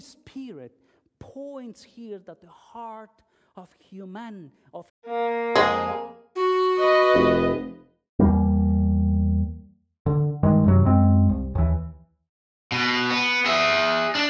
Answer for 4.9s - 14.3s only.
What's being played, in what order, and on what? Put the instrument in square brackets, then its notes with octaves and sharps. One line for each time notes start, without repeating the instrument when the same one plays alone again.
[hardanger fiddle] A#3
[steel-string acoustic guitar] F2 G#4 [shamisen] G#3
[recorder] F#4
[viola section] B4 D#5
[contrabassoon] F1
[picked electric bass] E2 G3 A#3
D3
G2 D#3 G#3
F#2 C3 F#3
F#2 G#3 C4
C2
D#2 E3
[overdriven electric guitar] B2
B3
G#4 E5
D4